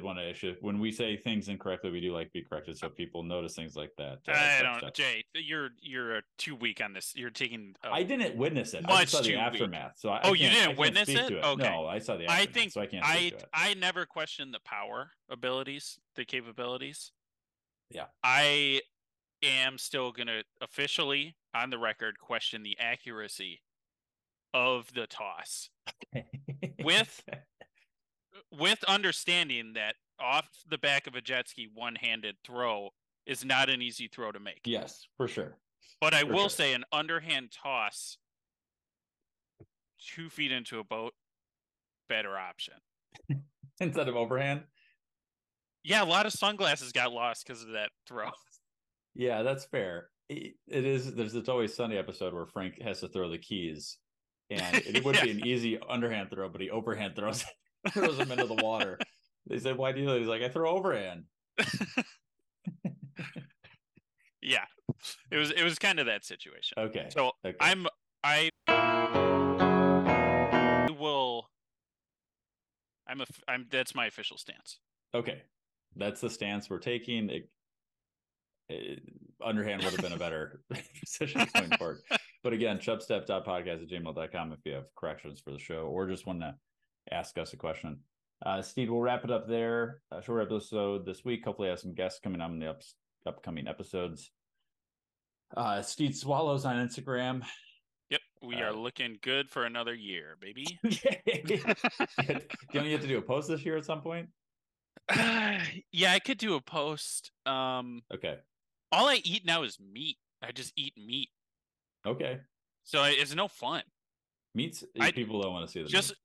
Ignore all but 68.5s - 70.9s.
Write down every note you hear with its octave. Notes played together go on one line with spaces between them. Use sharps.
A#2 A#3 E4
F#2 C#3 F#3
F#2 C#3 F#3
E2 B2 A#3 D#4
E2 B2 A#3 D#4